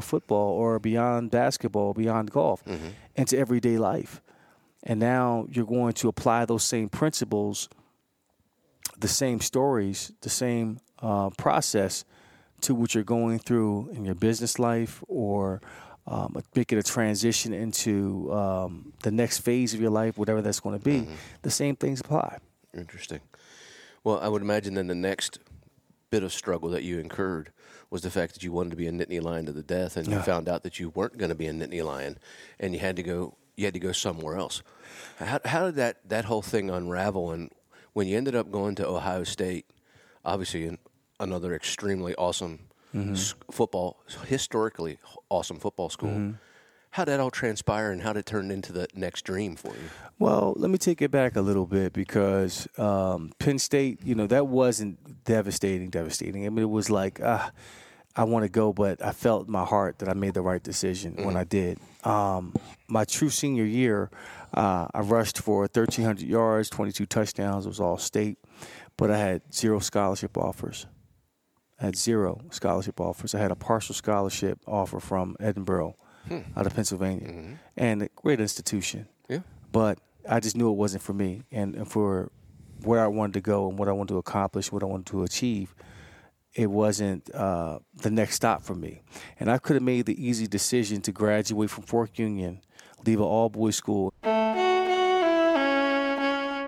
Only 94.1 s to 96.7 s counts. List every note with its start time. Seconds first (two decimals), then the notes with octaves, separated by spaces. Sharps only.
94.24 A3
94.56 F#4
94.89 F#4
95.22 E4
95.56 C#4
96.20 C#4